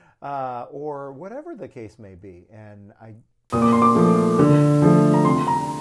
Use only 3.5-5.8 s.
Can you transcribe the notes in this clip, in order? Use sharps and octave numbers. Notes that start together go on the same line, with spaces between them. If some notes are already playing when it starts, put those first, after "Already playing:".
A#2 D#6
D6
C6
D6
F3 A3
D3
F3 A3
A#5
C3 C6
A#5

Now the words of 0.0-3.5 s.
Uh, or whatever the case may be. And I,